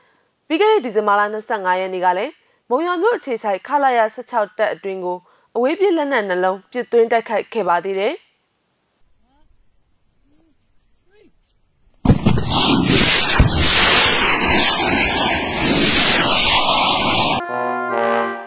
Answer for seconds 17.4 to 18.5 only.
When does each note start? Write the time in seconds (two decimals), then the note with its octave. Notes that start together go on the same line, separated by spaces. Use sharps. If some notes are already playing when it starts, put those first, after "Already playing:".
Already playing: F4
17.49 B2
17.90 A#2 G4